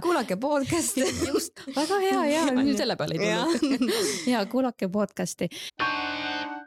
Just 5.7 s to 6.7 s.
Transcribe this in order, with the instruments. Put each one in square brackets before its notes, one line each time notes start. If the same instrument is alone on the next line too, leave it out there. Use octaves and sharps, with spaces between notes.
[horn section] D4 D#4 F#5 [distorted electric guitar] C5 G#5 [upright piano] C#6 G6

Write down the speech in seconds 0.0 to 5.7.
kuulake podcast'i. just, väga hea ja nüüd selle peale ei tulnud. ja kuulake podcast'i